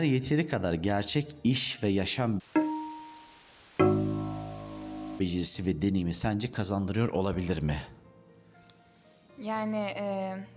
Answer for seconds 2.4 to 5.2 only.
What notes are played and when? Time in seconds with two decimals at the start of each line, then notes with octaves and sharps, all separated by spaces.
2.56 D#4 A#5
3.80 G#1 F#4 D5 E6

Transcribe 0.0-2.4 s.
yeteri kadar gerçek iş ve yaşam